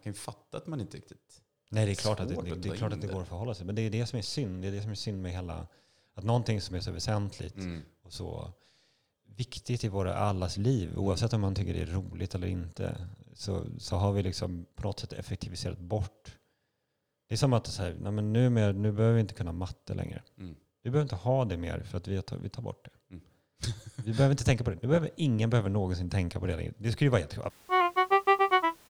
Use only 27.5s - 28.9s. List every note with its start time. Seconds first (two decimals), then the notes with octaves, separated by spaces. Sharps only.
27.71 F#4
27.81 F4
27.97 F#4
28.11 G4
28.27 G4
28.40 G4
28.51 F#4
28.63 E4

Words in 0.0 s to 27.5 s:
kan ju fatta att man inte riktigt... Nej, det är klart att det, det, det, är klart att det. går att förhålla sig. Men det är det som är synd. Det är det som är synd med hela... Att någonting som är så väsentligt Mm. och så viktigt i våra allas liv, oavsett om man tycker det är roligt eller inte, så, så har vi liksom på något sätt effektiviserat bort. Det är som att så här, nej men nu, med, nu behöver vi inte kunna matte längre. Mm. Vi behöver inte ha det mer för att vi tar, vi tar bort det. Mm. vi behöver inte tänka på det. Nu behöver, ingen behöver någonsin tänka på det längre. Det skulle ju vara jättekul.